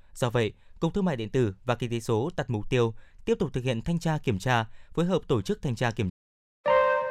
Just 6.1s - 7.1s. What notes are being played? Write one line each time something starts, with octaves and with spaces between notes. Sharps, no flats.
C5 D5 A#5 C6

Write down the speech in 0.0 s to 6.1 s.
Do vậy, Cục Thương mại điện tử và Kinh tế số đặt mục tiêu tiếp tục thực hiện thanh tra kiểm tra, phối hợp tổ chức thanh tra kiểm